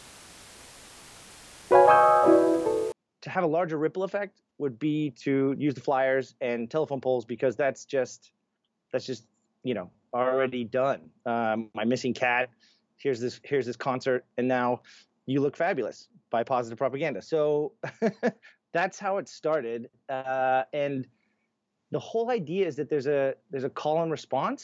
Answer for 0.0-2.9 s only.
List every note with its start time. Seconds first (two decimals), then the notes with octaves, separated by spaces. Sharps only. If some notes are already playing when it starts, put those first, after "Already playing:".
1.71 F#4 B4 C#5 F5 G#5
1.87 D#5 G#5 C#6 D#6 E6 G6
2.23 E4 F#4 B4 D5
2.66 A4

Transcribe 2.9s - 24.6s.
to have a larger ripple effect would be to use the flyers and telephone poles because that's just that's just you know already done. Um, my missing cat. Here's this here's this concert, and now you look fabulous by positive propaganda. So that's how it started, uh, and the whole idea is that there's a there's a call and response.